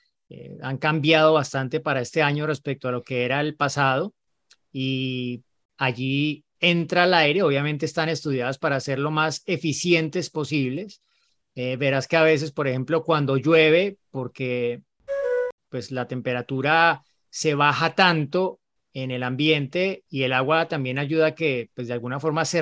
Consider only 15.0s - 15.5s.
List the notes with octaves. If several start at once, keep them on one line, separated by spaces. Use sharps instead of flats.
C#5
B4